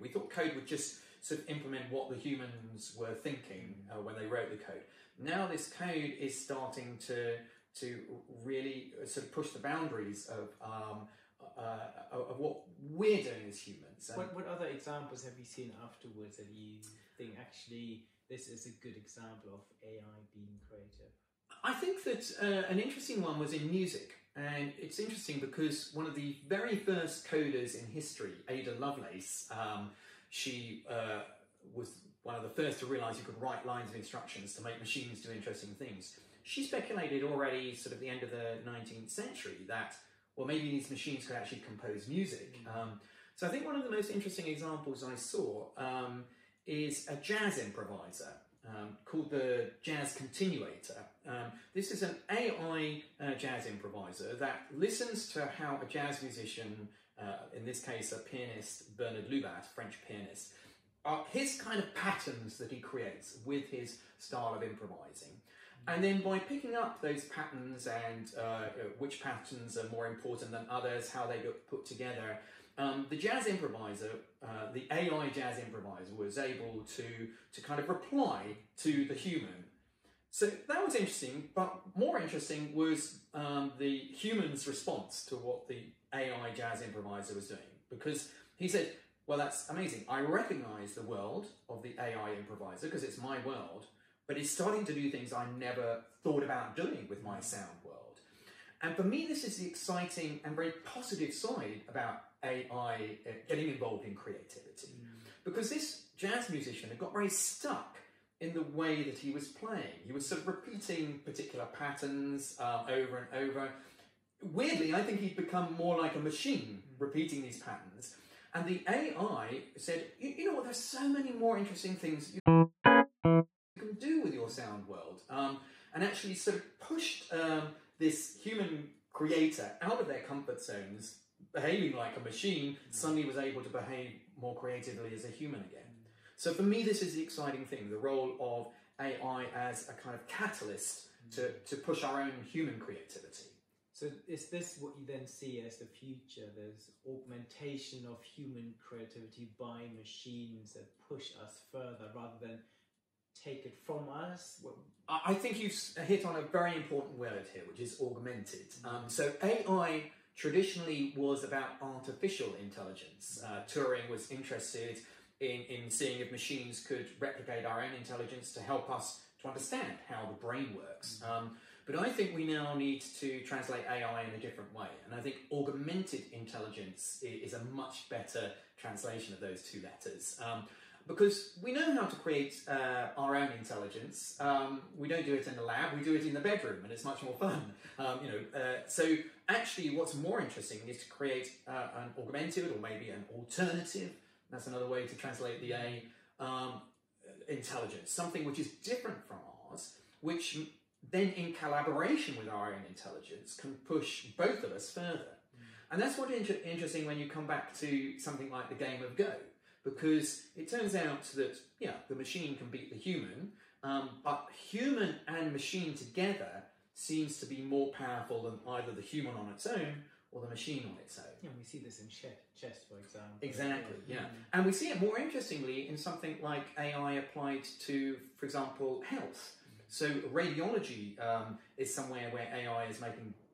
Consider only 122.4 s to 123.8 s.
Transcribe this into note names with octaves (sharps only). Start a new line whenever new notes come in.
E3
A#3 C#4 G#4 B4
E3